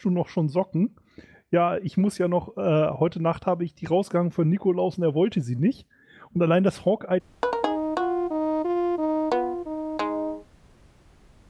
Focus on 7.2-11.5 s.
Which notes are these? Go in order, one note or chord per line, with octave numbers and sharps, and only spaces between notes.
B4
A#4
D#4 G#4
F4 F#4
D#4
F4
D#4
B3 F4
D#4
G#3 D#4